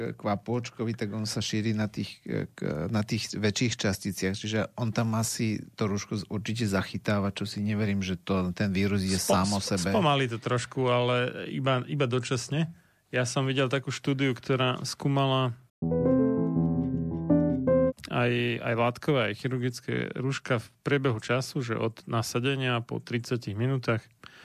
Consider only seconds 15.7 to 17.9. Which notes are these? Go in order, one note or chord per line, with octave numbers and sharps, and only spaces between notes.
E2
B4
C3
C4 C5
A3
E3
E2
C3
E2
E3
E2 D4 D5
C3
E2 C4 C5